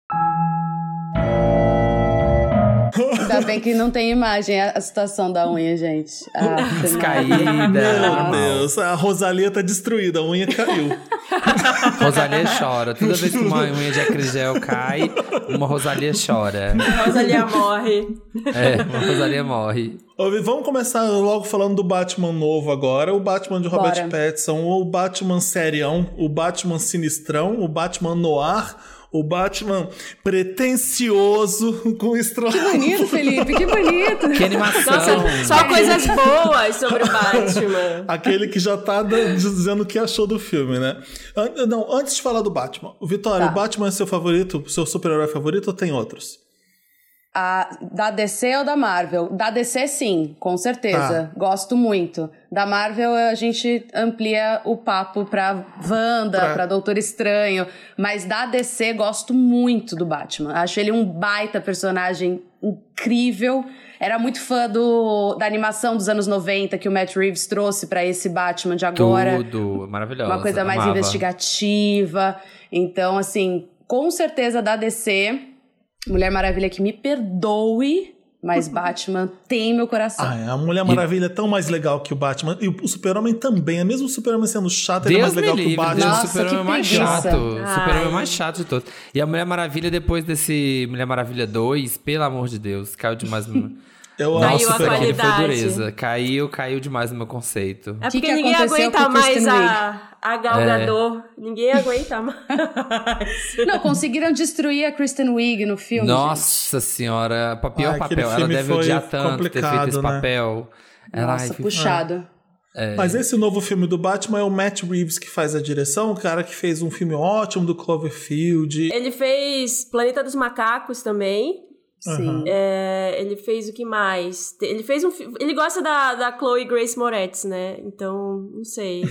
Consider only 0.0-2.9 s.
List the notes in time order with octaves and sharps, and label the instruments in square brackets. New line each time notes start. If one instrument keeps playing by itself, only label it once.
[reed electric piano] E3 G#5 E6
[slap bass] A1 C#4 [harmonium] A#2 E5
[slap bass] C#2
[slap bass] A#2 G#3 A#3 [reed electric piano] D#5 F5